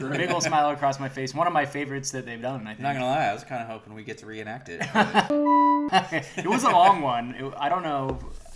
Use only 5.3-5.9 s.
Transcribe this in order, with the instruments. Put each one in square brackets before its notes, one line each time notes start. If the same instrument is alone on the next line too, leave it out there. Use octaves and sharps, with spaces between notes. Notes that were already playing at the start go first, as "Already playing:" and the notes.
Already playing: [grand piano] D4
[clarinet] B5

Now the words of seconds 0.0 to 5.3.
great. Big old smile across my face. One of my favorites that they've done. I think. Not gonna lie, I was kind of hoping we get to reenact it.